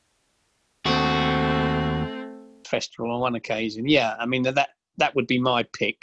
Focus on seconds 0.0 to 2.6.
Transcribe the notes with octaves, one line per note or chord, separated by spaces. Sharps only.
D#2 A3 C4 F#4